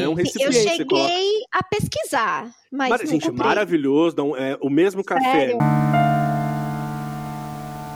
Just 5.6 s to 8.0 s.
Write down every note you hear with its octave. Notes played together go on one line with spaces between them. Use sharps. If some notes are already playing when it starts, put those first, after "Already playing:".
Already playing: D3 A3 D#4
F5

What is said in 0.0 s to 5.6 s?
É um recipiente. Eu cheguei coloca... a pesquisar, mas. Mar... Gente, comprei. maravilhoso. Não, é, o mesmo café Sério?